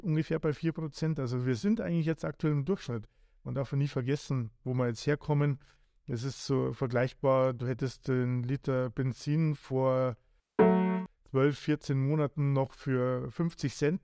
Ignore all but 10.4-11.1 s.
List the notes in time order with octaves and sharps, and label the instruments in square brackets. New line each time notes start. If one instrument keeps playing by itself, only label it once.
[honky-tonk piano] F#3 A3